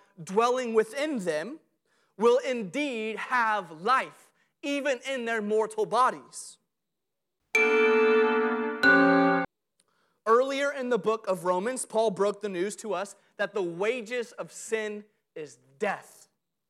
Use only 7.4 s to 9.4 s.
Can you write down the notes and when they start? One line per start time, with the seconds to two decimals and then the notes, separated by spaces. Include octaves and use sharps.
7.55 A#3 B3 D4 A4 D7
8.83 F3 C#4 G4 C5 C#5 F#6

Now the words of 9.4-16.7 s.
Earlier in the book of Romans, Paul broke the news to us that the wages of sin is death.